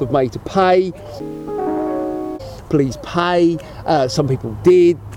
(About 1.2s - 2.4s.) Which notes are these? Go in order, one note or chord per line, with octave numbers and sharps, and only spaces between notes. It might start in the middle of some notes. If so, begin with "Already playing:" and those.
Already playing: D#3 A#3 C#4 G#4
G#4
F#4
D#4
D#5
C#5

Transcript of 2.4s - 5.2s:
please pay. Uh, some people did,